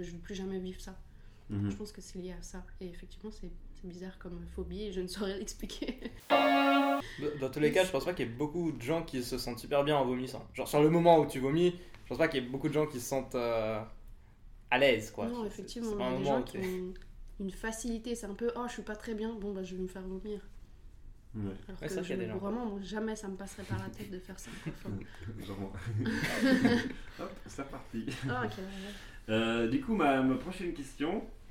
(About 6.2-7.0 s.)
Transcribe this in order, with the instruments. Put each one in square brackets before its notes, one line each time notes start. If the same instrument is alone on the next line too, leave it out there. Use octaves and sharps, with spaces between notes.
[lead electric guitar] C#4 [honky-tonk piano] C#5 D5 F5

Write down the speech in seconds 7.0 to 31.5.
Dans- Dans tous les cas, je pense pas qu'il y ait beaucoup de gens qui se sentent super bien en vomissant. Genre sur le moment où tu vomis, je pense pas qu'il y ait beaucoup de gens qui se sentent euh, à l'aise quoi. non, effectivement, c'est il y a un des moment gens où qui ont une facilité. C'est un peu, oh, je suis pas très bien, bon, bah, je vais me faire vomir. Ouais. Alors Ouais, que ça, je, gens. vraiment, moi, jamais ça me passerait par la tête de faire ça. Vraiment. Hop, c'est reparti. ah. Euh, du coup, ma, ma prochaine question,